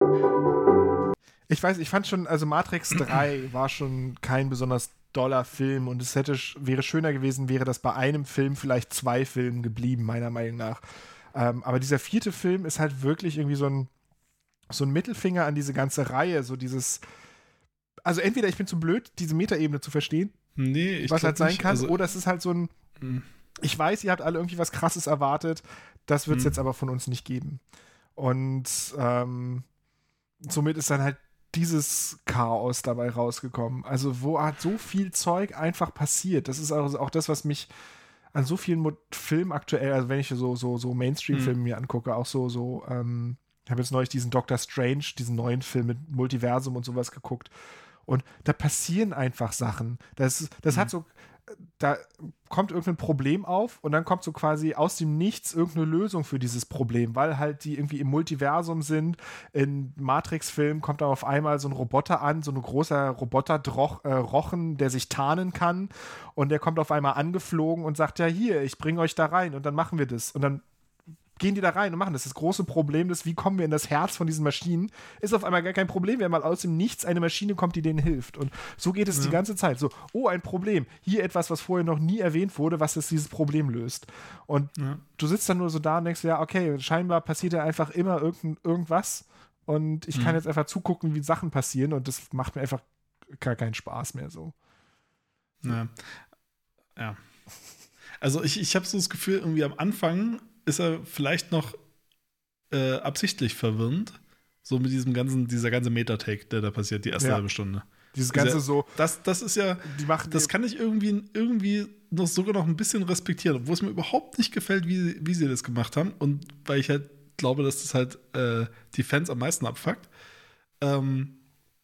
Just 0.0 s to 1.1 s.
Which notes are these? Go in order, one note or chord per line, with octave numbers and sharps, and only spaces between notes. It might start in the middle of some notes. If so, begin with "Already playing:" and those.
D3 G4 B4
G4 B4
D3
F#4 A4
F#2 G4 B4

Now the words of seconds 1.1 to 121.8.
ich weiß, ich fand schon, also Matrix 3 war schon kein besonders doller Film und es hätte, wäre schöner gewesen, wäre das bei einem Film vielleicht zwei Filmen geblieben, meiner Meinung nach. Ähm, aber dieser vierte Film ist halt wirklich irgendwie so ein, so ein Mittelfinger an diese ganze Reihe, so dieses, also entweder ich bin zu blöd, diese Metaebene zu verstehen, Nee, ich was halt sein nicht. kann, Also, oder es ist halt so ein, Mhm. ich weiß, ihr habt alle irgendwie was krasses erwartet, das wird es Mhm. jetzt aber von uns nicht geben. Und ähm, somit ist dann halt dieses Chaos dabei rausgekommen. Also, wo hat so viel Zeug einfach passiert? Das ist auch, auch das, was mich an so vielen Mo Filmen aktuell, also wenn ich so, so, so Mainstream-Filme mir angucke, auch so, so, ähm, ich habe jetzt neulich diesen Doctor Strange, diesen neuen Film mit Multiversum und sowas geguckt. Und da passieren einfach Sachen. Das, das hat so, da kommt irgendein Problem auf und dann kommt so quasi aus dem Nichts irgendeine Lösung für dieses Problem, weil halt die irgendwie im Multiversum sind. In Matrix-Filmen kommt da auf einmal so ein Roboter an, so ein großer Roboter-Rochen, äh, der sich tarnen kann und der kommt auf einmal angeflogen und sagt, ja hier, ich bringe euch da rein und dann machen wir das und dann gehen die da rein und machen das. Das große Problem ist, wie kommen wir in das Herz von diesen Maschinen, ist auf einmal gar kein Problem, wenn mal aus dem Nichts eine Maschine kommt, die denen hilft. Und so geht es ja. die ganze Zeit. So, oh, ein Problem. Hier etwas, was vorher noch nie erwähnt wurde, was jetzt dieses Problem löst. Und ja. du sitzt dann nur so da und denkst, ja, okay, scheinbar passiert ja einfach immer irgend, irgendwas. Und ich kann mhm. jetzt einfach zugucken, wie Sachen passieren. Und das macht mir einfach gar keinen Spaß mehr so. Ja. Ja. Also ich, ich habe so das Gefühl, irgendwie am Anfang ist er vielleicht noch äh, absichtlich verwirrend. So mit diesem ganzen, dieser ganze Metatake, der da passiert, die erste ja. halbe Stunde. Dieses ganze Dieser, so. Das, das ist ja. Die machen das kann ich irgendwie, irgendwie noch sogar noch ein bisschen respektieren, obwohl es mir überhaupt nicht gefällt, wie, wie sie das gemacht haben. Und weil ich halt glaube, dass das halt äh, die Fans am meisten abfuckt. Ähm,